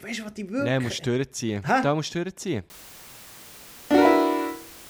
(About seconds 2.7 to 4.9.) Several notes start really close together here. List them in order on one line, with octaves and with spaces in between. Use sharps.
D4 F#4 A#4 B4 E4